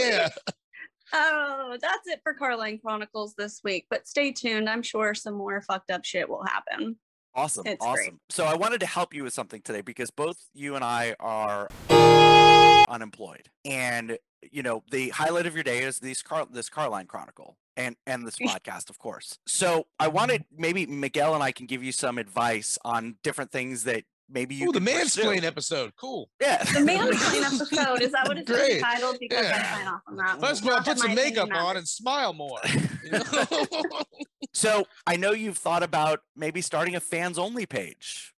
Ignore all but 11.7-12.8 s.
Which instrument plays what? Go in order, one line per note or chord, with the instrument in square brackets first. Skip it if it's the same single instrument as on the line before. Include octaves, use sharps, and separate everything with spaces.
[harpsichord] A#2 D#3 [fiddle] G#4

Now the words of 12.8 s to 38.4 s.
unemployed. And you know, the highlight of your day is these Car- this Carline Chronicle and and this podcast, of course. So I wanted maybe Miguel and I can give you some advice on different things that maybe you Ooh, the could pursue. mansplain episode, cool. Yeah. The mansplain episode is that what it's Great. entitled? Because Yeah. I sign off on that. one. First of all, Not that put some makeup on and smile more. you know? So I know you've thought about maybe starting a fans only page.